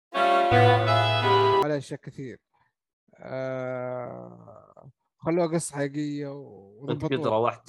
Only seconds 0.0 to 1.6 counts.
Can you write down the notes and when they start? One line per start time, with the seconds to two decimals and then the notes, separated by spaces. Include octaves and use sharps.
0.15 G3 A3 C#4 F4
0.52 A2 B3
0.87 G#4 B4 E5
1.22 C#3 G#3 B3 G4 B5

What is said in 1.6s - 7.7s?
عليها أشياء كثير. آه خلوها قصة حقيقية أنت كنت روحت